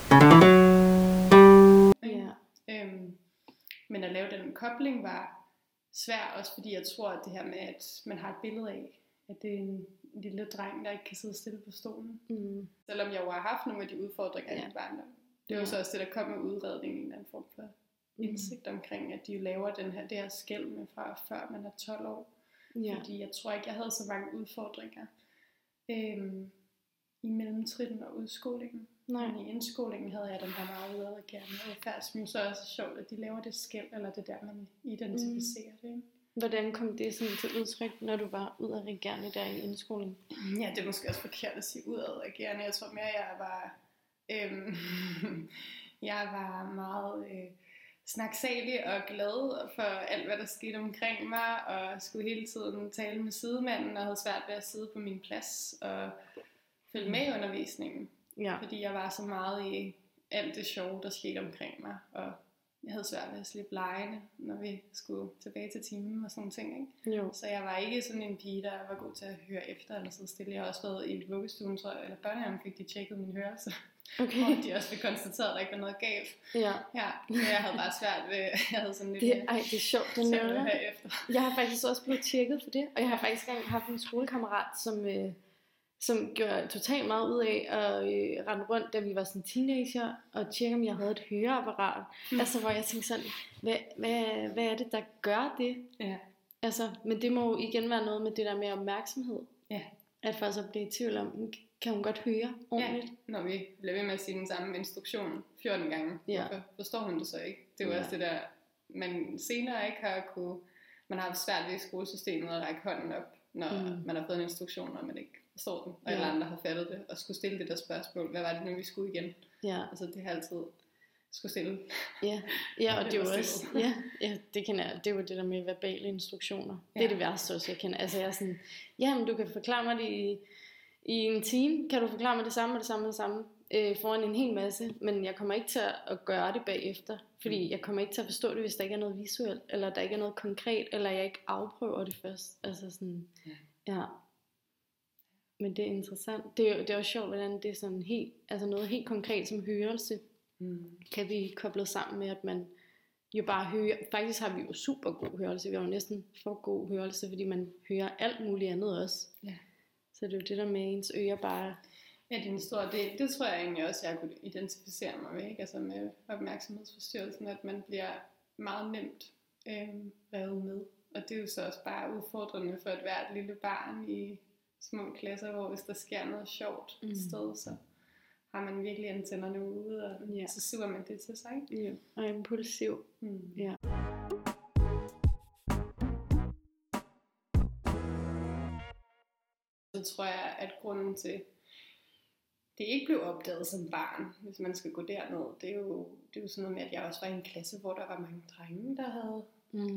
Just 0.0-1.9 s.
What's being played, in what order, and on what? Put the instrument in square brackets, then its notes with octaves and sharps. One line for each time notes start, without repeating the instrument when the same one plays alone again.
[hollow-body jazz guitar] C#3
D3
E3
F#3
G3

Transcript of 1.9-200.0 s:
Ja. Øhm, men at lave den kobling var svært, også fordi jeg tror, at det her med, at man har et billede af, at det er en lille dreng, der ikke kan sidde stille på stolen. Mm. Selvom jeg jo har haft nogle af de udfordringer ja. i barndom. Det var så også det, der kom med udredningen, en eller anden form for. Indsigt omkring, at de laver den her, det her skæld med fra før man er 12 år. Ja. Fordi jeg tror ikke, jeg havde så mange udfordringer øhm, i mellemtritten og udskolingen. Nej. Men i indskolingen havde jeg den her meget udadreagerende adfærd, som jo så også er sjovt, at de laver det skæld, eller det der, man identificerer mm. det. Ikke? Hvordan kom det sådan til udtryk, når du var ud af regerende der i indskolen? Ja, det er måske også forkert at sige udadreagerende. Jeg tror mere, jeg var, øhm, jeg var meget øh, snaksalig og glad for alt, hvad der skete omkring mig, og skulle hele tiden tale med sidemanden, og havde svært ved at sidde på min plads og følge med i undervisningen. Ja. Fordi jeg var så meget i alt det sjove, der skete omkring mig, og jeg havde svært ved at slippe lejene, når vi skulle tilbage til timen og sådan ting. Ikke? Jo. Så jeg var ikke sådan en pige, der var god til at høre efter eller sidde stille. Jeg har også været i vuggestuen, tror jeg, eller børnehaven fik de tjekket min hørelse. Okay. Og de også fik konstateret, at der ikke var noget galt. Ja. Ja, jeg havde bare svært ved, jeg havde sådan lidt Det, ej, det er sjovt, du nævner. at høre efter. Jeg har faktisk også blevet tjekket for det, og jeg har faktisk engang haft en skolekammerat, som, øh, som gjorde totalt meget ud af at øh, rende rundt, da vi var sådan teenager, og tjekke, om jeg havde et høreapparat. Mm. Altså, hvor jeg tænkte sådan, hvad, hvad, hvad er det, der gør det? Ja. Altså, men det må jo igen være noget med det der med opmærksomhed. Ja. At folk så bliver i tvivl om, kan hun godt høre ordentligt? Når vi bliver ved med at sige den samme instruktion 14 gange, Ja. hvorfor forstår hun det så ikke? Det er jo Ja. også det der, man senere ikke har kunne, man har haft svært ved i skolesystemet at række hånden op, når Mm. man har fået en instruktion, og man ikke forstår den, og Ja. alle andre har fattet det, og skulle stille det der spørgsmål, hvad var det nu, vi skulle igen? Ja. Altså det har altid skulle stille. Ja, ja og Det det er var også, ja, ja, det kender jeg, det jo det der med verbale instruktioner. Det er Ja. det værste også, jeg kender. Altså jeg er sådan, jamen du kan forklare mig det i, i en time, kan du forklare mig det samme og det samme og det samme, øh, foran en hel masse, men jeg kommer ikke til at gøre det bagefter, fordi jeg kommer ikke til at forstå det, hvis der ikke er noget visuelt, eller der ikke er noget konkret, eller jeg ikke afprøver det først. Altså sådan, Ja. ja. Men det er interessant. Det er, det er også sjovt, hvordan det er sådan helt, altså noget helt konkret som hørelse, Mm. kan vi koble sammen med, at man jo bare hører, faktisk har vi jo super god hørelse, vi har jo næsten for god hørelse, fordi man hører alt muligt andet også. Ja. Så det er jo det der med ens ører bare, Ja, det er en stor del. Det tror jeg egentlig også, jeg kunne identificere mig med, ikke? Altså med opmærksomhedsforstyrrelsen, at man bliver meget nemt øh, revet med. Og det er jo så også bare udfordrende for et hvert lille barn i små klasser, hvor hvis der sker noget sjovt. Mm. et sted, så har man virkelig antennerne ude, og Ja. så suger man det til sig. Ikke? ja, og impulsiv. Mm. Ja. Tror jeg, at grunden til, det ikke blev opdaget som barn, hvis man skal gå derned, det er jo, det er jo sådan noget med, at jeg også var i en klasse, hvor der var mange drenge, der havde Mm.